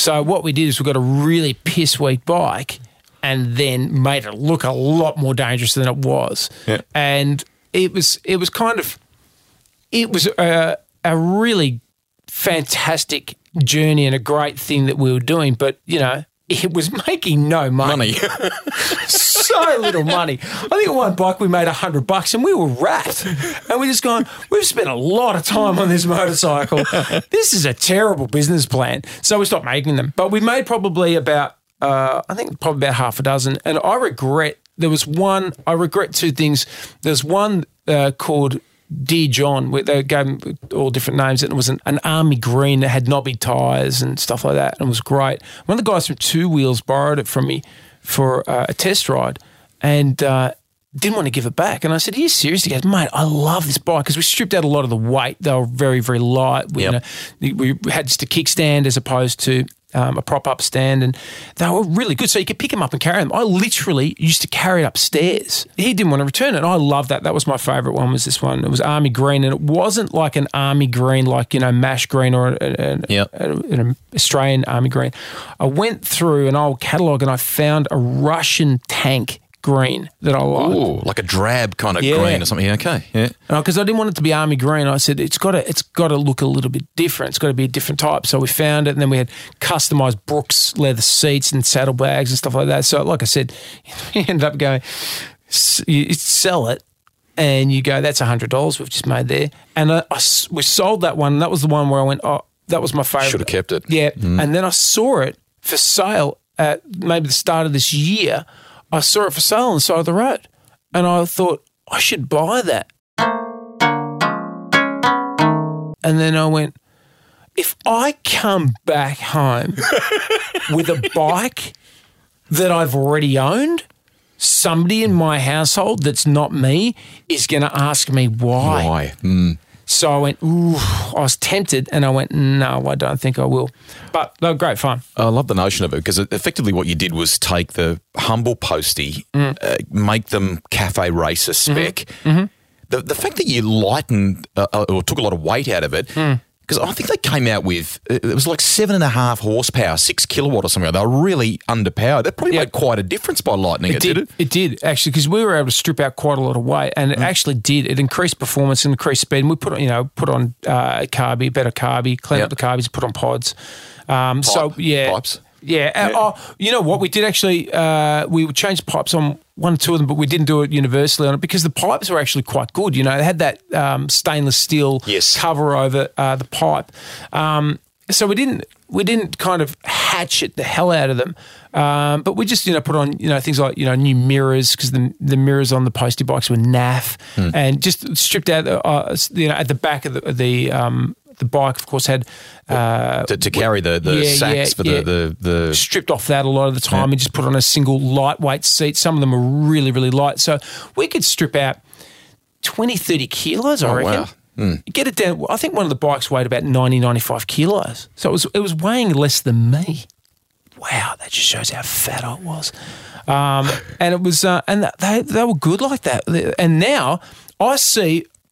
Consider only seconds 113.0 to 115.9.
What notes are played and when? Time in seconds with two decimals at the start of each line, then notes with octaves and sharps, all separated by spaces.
113.18 A3 A#3 C5
113.80 D3 A#3 C#5 F#5
114.21 F3 G#3 C#4
114.73 G#3 C#4 G#4 C#5
115.03 B3 C#4
115.38 D#3 A3